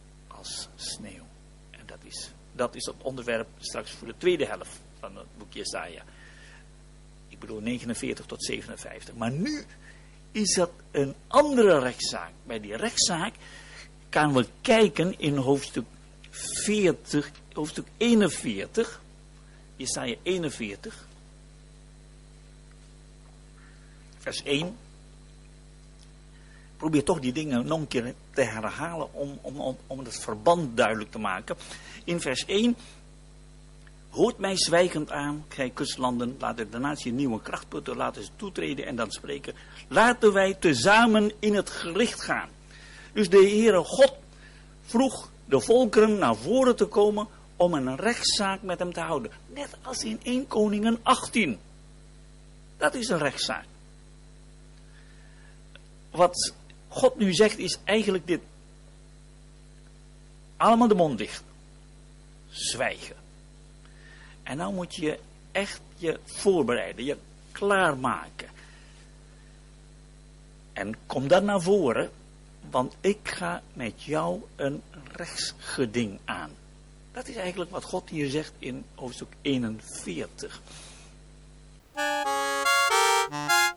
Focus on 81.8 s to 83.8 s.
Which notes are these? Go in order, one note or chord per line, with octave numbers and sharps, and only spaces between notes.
D4 G#5
C#4 G#4
C#5 F5
G4 A4 A#4
D3
F4 F5 G#5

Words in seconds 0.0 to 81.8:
als sneeuw. En dat is, dat is het onderwerp straks voor de tweede helft van het boek Jesaja. Ik bedoel 49 tot 57. Maar nu is dat een andere rechtszaak. Bij die rechtszaak gaan we kijken in hoofdstuk 40, hoofdstuk 41, Jesaja 41, vers 1. Probeer toch die dingen nog een keer te herhalen om, om, om, om het verband duidelijk te maken. In vers 1 Hoort mij zwijgend aan, gij kustlanden, laat de natie nieuwe kracht putten, laten ze toetreden en dan spreken. Laten wij tezamen in het gericht gaan. Dus de Heere God vroeg de volkeren naar voren te komen om een rechtszaak met hem te houden. Net als in 1 Koningen 18. Dat is een rechtszaak. Wat God nu zegt is eigenlijk dit. Allemaal de mond dicht. Zwijgen. En nou moet je echt je voorbereiden, je klaarmaken. En kom dan naar voren, want ik ga met jou een rechtsgeding aan. Dat is eigenlijk wat God hier zegt in hoofdstuk 41.